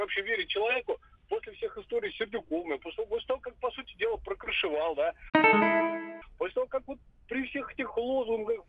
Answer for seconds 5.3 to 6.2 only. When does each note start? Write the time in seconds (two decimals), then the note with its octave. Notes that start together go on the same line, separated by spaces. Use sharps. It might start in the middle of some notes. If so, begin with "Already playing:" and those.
5.35 D#4
5.44 A4
5.53 G#3
5.62 E4